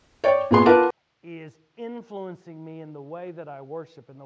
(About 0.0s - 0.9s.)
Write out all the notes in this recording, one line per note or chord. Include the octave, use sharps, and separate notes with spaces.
C#5 D5 G5
A#2 B3 G#4 C6
F4 A#4 B4 F#5 A5 D6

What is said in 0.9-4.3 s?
is influencing me in the way that I worship, in the